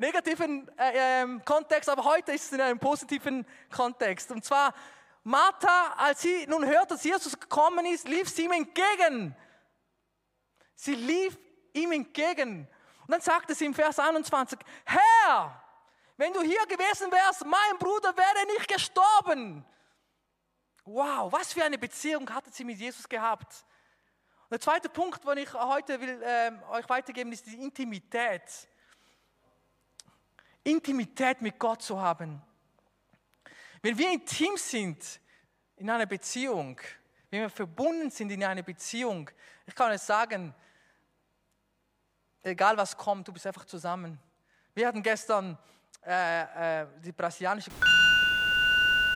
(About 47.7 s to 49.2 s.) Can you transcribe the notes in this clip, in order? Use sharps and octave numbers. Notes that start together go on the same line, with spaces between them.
F#6 F7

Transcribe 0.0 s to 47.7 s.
negativen äh, äh, Kontext, aber heute ist es in einem positiven Kontext. Und zwar, Martha, als sie nun hört, dass Jesus gekommen ist, lief sie ihm entgegen. Sie lief ihm entgegen. Und dann sagte sie im Vers 21, Herr, wenn du hier gewesen wärst, mein Bruder wäre nicht gestorben. Wow, was für eine Beziehung hatte sie mit Jesus gehabt. Und der zweite Punkt, den ich heute will, äh, euch weitergeben, ist die Intimität. Intimität mit Gott zu haben. Wenn wir intim sind in einer Beziehung, wenn wir verbunden sind in einer Beziehung, ich kann euch sagen, egal was kommt, du bist einfach zusammen. Wir hatten gestern äh, äh, die brasilianische